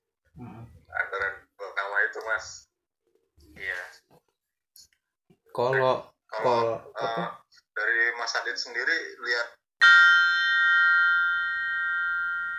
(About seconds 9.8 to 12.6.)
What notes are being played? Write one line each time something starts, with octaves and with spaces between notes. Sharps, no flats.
F6 G6 A#6